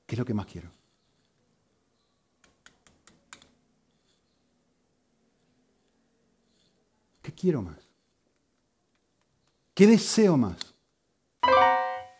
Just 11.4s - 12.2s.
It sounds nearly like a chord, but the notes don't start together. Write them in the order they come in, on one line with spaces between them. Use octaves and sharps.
B5 C5 D6 F#5 A#5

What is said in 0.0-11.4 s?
¿Qué es lo que más quiero? Quiero más? ¿Qué deseo más?